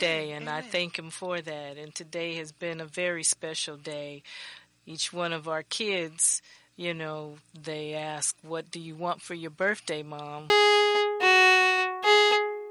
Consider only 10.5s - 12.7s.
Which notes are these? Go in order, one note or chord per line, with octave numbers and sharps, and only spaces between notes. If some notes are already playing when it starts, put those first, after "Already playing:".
Already playing: G#4
F#4
G#4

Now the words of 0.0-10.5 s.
day, and I thank him for that. And today has been a very special day. Each one of our kids. You know, they ask, what do you want for your birthday, mom?